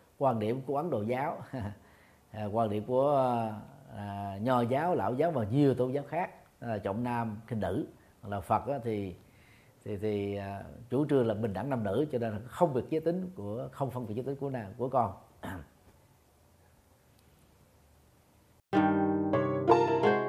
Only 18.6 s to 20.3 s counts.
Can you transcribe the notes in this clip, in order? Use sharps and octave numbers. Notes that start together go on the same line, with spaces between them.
G2 D#3 G3
C3 C#5
F4 A#4 A5
E4
G#3 F#4 C5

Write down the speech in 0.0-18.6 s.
quan điểm của Ấn Độ giáo. À, quan điểm của à, nho giáo lão giáo và nhiều tôn giáo khác là trọng nam khinh nữ. Là Phật thì thì thì uh, chủ trương là bình đẳng nam nữ cho nên là không việc giới tính của không phân biệt giới tính của nàng của con.